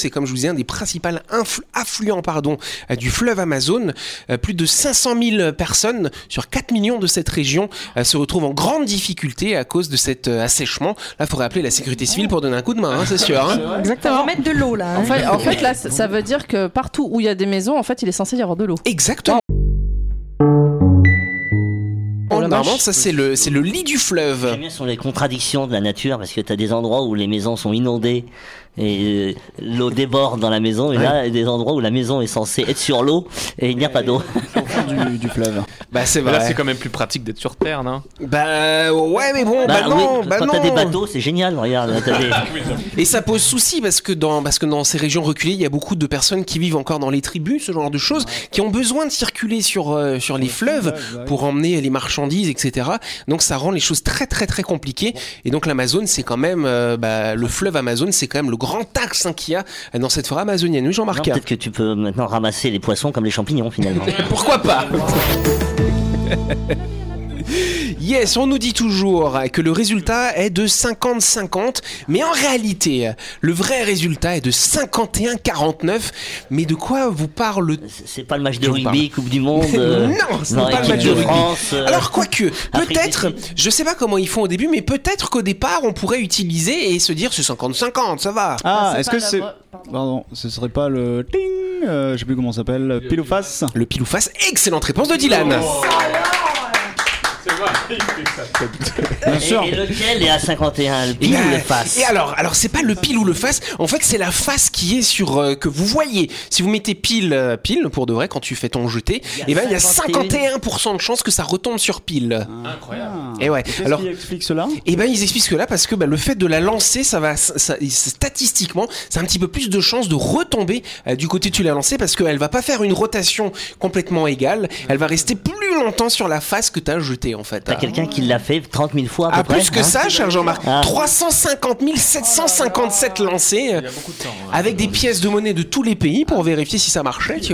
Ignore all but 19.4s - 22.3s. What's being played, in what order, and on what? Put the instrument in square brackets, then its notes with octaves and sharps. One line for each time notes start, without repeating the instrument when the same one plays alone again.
[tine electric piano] G1
D3
F#2
B6
G#2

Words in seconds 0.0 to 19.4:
C'est, comme je vous disais, un des principaux affluents, pardon, euh, du fleuve Amazone. Euh, plus de 500 000 personnes sur 4 millions de cette région euh, se retrouvent en grande difficulté à cause de cet euh, assèchement. Là, il faudrait appeler la sécurité civile pour donner un coup de main, hein, c'est sûr. hein. Exactement. mettre de l'eau là. En hein. fait, en fait, là, ça veut dire que partout où il y a des maisons, en fait, il est censé y avoir de l'eau. Exactement.